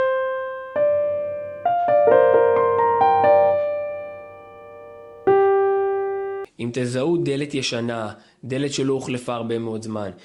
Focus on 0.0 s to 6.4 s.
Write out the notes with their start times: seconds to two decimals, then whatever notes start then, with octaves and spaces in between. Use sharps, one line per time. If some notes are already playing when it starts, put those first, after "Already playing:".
Already playing: C5
0.76 D5
1.65 F5
1.88 D5
2.07 A#4
2.11 C5
2.34 A#4
2.56 C6
2.78 A#5
3.01 G5
3.24 D5
5.27 G4